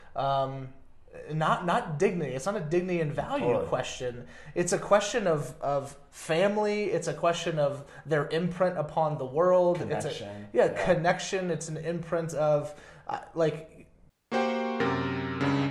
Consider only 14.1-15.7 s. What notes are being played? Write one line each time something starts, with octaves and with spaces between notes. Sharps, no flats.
A#3 F#4 G4 C5 F#5 G5
F#2 C3 G4 A#4 A6
C#2 G2 C#3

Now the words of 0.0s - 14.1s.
um, not not dignity. It's not a dignity and value Totally. question. It's a question of of family. It's a question of their imprint upon the world. It's Connection. a, yeah, Yeah. connection. It's an imprint of uh, like.